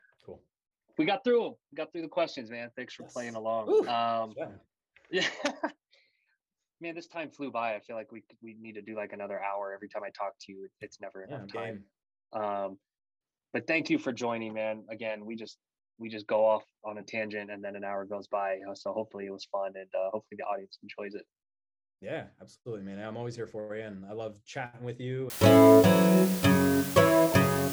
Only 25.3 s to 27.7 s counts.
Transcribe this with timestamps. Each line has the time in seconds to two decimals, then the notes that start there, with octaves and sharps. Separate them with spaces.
25.41 A2 C#4 E4
25.84 E3 F#3
26.43 F#2 C#3
26.96 E3 E4 C#5
27.34 F#2 C#3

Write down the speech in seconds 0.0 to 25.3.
cool. We got through them. We got through the questions, man. Thanks for yes. playing along. Ooh, um, yeah. yeah. man, this time flew by. I feel like we we need to do like another hour every time I talk to you. It's never enough yeah, time. Um, but thank you for joining, man. Again, we just we just go off on a tangent and then an hour goes by. So hopefully it was fun and uh, hopefully the audience enjoys it. Yeah, absolutely, man. I'm always here for you, and I love chatting with you.